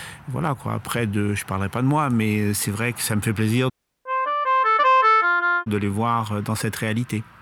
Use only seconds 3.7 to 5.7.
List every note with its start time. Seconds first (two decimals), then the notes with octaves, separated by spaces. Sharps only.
4.08 C5
4.26 D5
4.46 C5
4.65 A4
4.79 D5
4.84 C5
5.03 A4
5.23 F4
5.41 F4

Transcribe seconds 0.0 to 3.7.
voilà quoi. Après, de, je parlerai pas de moi, mais c'est vrai que ça me fait plaisir